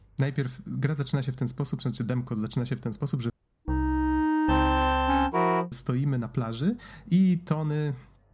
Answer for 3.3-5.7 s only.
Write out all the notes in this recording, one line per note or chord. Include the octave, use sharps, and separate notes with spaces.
C2 D#4
C#2 C4 A5 G6
C#4
F3 E4 F#4 A#4